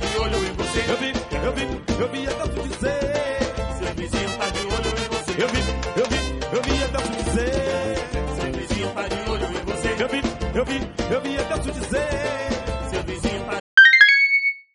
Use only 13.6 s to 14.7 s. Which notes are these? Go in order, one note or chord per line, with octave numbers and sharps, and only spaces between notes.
G6
A#6
C7
G#6
C#7